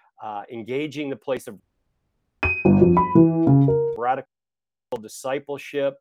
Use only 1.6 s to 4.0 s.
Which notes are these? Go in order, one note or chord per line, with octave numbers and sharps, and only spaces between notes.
D#7
G1
F2
B5
E3
C#3
A#4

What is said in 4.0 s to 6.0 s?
radical discipleship,